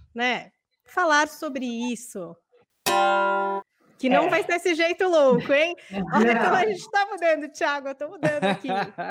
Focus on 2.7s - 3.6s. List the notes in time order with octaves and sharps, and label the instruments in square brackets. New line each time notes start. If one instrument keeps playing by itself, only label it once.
[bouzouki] G3 F4